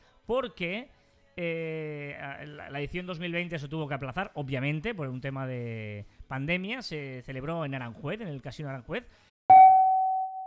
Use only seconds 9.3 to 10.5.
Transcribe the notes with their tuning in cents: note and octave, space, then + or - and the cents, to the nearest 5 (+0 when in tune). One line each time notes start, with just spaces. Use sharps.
F#5 +40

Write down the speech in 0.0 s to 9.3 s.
Porque eh, la la edición 2020 se tuvo que aplazar, obviamente, por un tema de pandemia. Se celebró en Aranjuez, en el Casino Aranjuez.